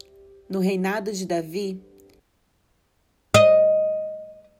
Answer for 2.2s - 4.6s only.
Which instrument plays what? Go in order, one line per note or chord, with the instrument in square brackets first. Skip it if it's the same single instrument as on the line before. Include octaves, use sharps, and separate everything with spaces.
[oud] D#5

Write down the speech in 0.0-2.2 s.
no reinado de Davi,